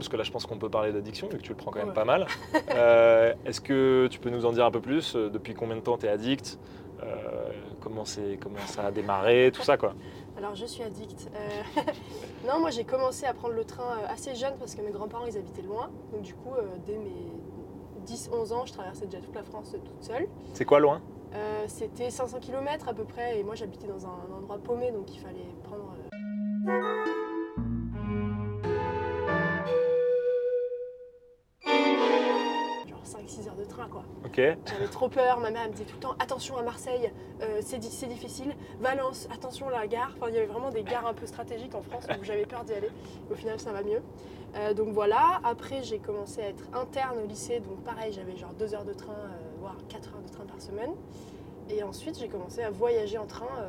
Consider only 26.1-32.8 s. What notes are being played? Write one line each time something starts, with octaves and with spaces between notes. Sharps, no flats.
G#3
F#4 G4 B4
A4 D#6
E4
A#1 A#3
G#2 G#3
F2 F3 G#4 A4 B4
F#2 E3 D5
B4
B3 C#4 D4 F#4 A#4 D7
B3 D4 D#4 G#4 A#4 B4
A#5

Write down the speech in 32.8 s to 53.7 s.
5-6 heures de train quoi. Ok. J'avais trop peur, ma mère elle me disait tout le temps attention à Marseille, euh, c'est di- c'est difficile, Valence, attention à la gare. Enfin, il y avait vraiment des gares un peu stratégiques en France où j'avais peur d'y aller. Au final, ça va mieux. Euh, donc voilà, après j'ai commencé à être interne au lycée, donc pareil, j'avais genre 2 heures de train, euh, voire 4 heures de train par semaine. Et ensuite, j'ai commencé à voyager en train,